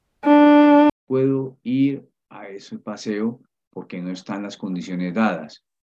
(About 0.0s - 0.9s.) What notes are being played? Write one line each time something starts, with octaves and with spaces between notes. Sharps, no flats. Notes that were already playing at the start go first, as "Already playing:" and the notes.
D4